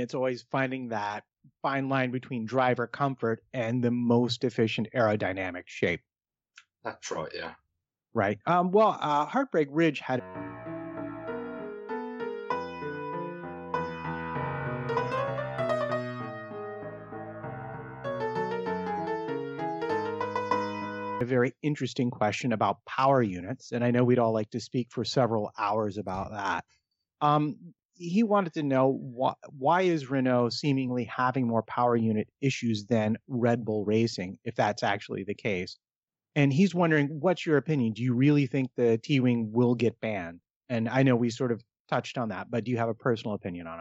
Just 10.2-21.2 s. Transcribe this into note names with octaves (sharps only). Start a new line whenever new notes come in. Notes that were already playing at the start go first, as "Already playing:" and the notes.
Already playing: F#2
A#1
E3
A#1
B3 A#4
G#3
B3 A4
G#3 A#4
F2 B4
D3
F3
F2
E2 B4
E2
F#1
B2
A#4
C2 B4
C5
C#5
C2
D5
B2 E5
D#5
D5
B2 D#5
A2
G#3
A1
A2
C2
C2
B2 C#5
A4
F#3 A4
A#4
F#2 A4
G#4
E3
A4
C#3 A#4
E3 G#4
A#4
G#2 A4
A#4
G#2 B4
B4
G#2 B4
G#2